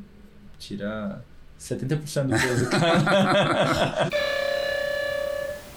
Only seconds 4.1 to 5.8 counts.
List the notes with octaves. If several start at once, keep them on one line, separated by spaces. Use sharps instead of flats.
C#5 D5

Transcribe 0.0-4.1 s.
tira 70% do peso, cara.